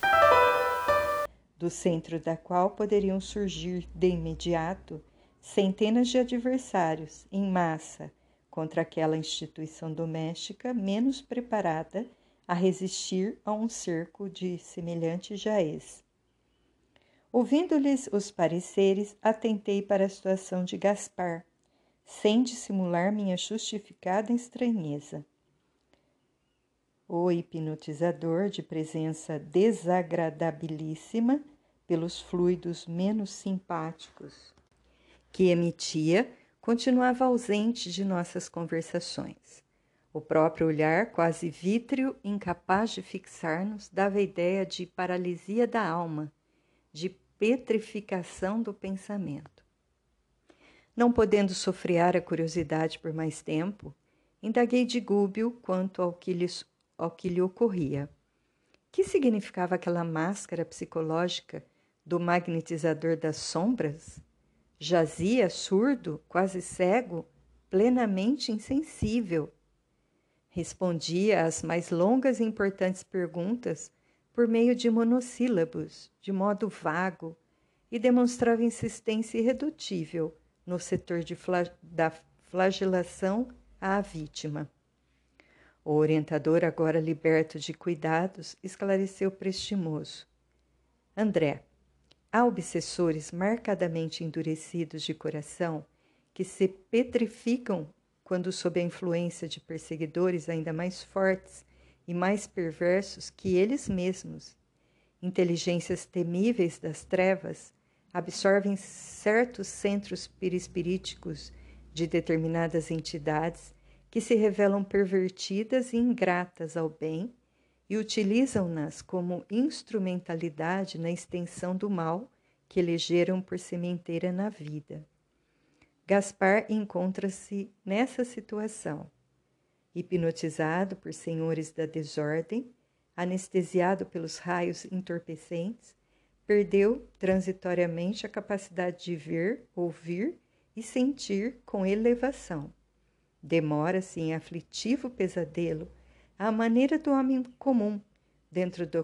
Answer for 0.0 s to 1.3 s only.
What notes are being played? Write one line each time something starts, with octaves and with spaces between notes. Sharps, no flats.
G5 G6
E5 E6
D5 D6
B4 B5
D5 D6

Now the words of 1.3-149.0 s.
do centro da qual poderiam surgir de imediato centenas de adversários em massa contra aquela instituição doméstica menos preparada a resistir a um cerco de semelhante jaez. Ouvindo-lhes os pareceres, atentei para a situação de Gaspar, sem dissimular minha justificada estranheza o hipnotizador de presença desagradabilíssima pelos fluidos menos simpáticos que emitia continuava ausente de nossas conversações. O próprio olhar, quase vítreo, incapaz de fixar-nos, dava a ideia de paralisia da alma, de petrificação do pensamento. Não podendo sofrear a curiosidade por mais tempo, indaguei de Gúbio quanto ao que lhes ao que lhe ocorria. Que significava aquela máscara psicológica do magnetizador das sombras? Jazia surdo, quase cego, plenamente insensível. Respondia às mais longas e importantes perguntas por meio de monossílabos, de modo vago, e demonstrava insistência irredutível no setor flag da flagelação à vítima. O orientador, agora liberto de cuidados, esclareceu prestimoso. André, há obsessores marcadamente endurecidos de coração que se petrificam quando sob a influência de perseguidores ainda mais fortes e mais perversos que eles mesmos. Inteligências temíveis das trevas absorvem certos centros perispiríticos de determinadas entidades que se revelam pervertidas e ingratas ao bem e utilizam-nas como instrumentalidade na extensão do mal que elegeram por sementeira na vida. Gaspar encontra-se nessa situação. Hipnotizado por senhores da desordem, anestesiado pelos raios entorpecentes, perdeu transitoriamente a capacidade de ver, ouvir e sentir com elevação demora-se em aflitivo pesadelo à maneira do homem comum, dentro do